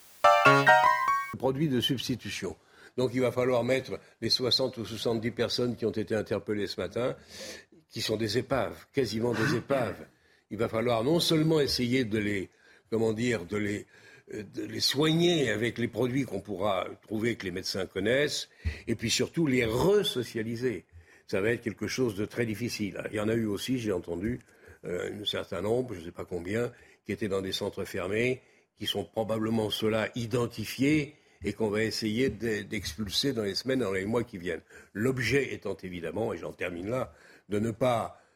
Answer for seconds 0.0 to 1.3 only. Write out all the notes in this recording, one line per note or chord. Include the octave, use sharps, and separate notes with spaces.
D5 F5 G5 A5 D6 E6
C#3 D#5 C#6 F6 E7
D#5 F#5 A#5 F6 G6 A#6
B5 C6
C#6